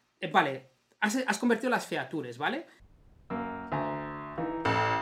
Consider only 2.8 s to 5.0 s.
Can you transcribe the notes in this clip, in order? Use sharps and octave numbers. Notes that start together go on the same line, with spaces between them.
F#2 A#3 E6
D2 G#5 A#5
E3 D#4
A1 A4